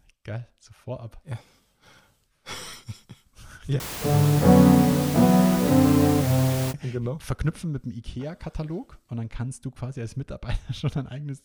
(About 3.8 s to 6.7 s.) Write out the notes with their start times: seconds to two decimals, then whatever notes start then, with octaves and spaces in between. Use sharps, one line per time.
4.05 G#2 D3
4.42 F2 D3 F#3 B3 C#4
5.14 E3 F#3 B3
5.64 F#2 D3 C4
6.24 C3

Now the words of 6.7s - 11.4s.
genau. Verknüpfen mit dem IKEA-Katalog und dann kannst du quasi als Mitarbeiter schon dein eigenes